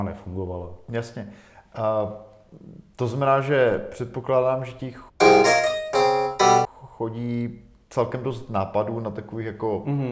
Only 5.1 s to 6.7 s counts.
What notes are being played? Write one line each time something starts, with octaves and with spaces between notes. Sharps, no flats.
C2 G#2 F3 G#3 G5 C#6
F4 A#4 C#5 D#5 F5
D#5 D#6
C#3 C4
B2 G3 A4 B5 D#6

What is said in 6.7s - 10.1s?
chodí celkem dost nápadů na takových jako mm-hmm.